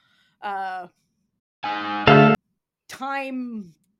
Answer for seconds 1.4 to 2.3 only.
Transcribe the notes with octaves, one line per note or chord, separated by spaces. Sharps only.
D#4 G#5
D3 A3 F#4 G#4 A4 E5 F5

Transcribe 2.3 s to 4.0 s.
time